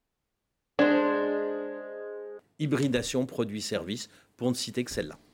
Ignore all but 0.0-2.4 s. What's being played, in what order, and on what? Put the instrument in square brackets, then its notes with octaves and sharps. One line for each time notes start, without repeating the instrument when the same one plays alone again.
[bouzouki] G#3 C5 [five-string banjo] D4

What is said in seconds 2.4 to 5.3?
hybridation produit-service, pour ne citer que celle-là.